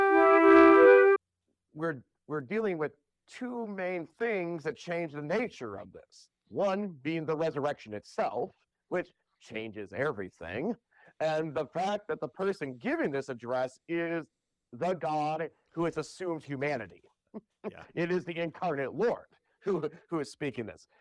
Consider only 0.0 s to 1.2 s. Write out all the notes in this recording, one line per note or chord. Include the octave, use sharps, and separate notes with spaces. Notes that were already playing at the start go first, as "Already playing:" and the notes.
Already playing: G4
E4
G4
B4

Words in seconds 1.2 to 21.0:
we're we're dealing with two main things that change the nature of this. One being the resurrection itself, which changes everything, and the fact that the person giving this address is the God who has assumed humanity. Yeah. it is the incarnate Lord who, who is speaking this.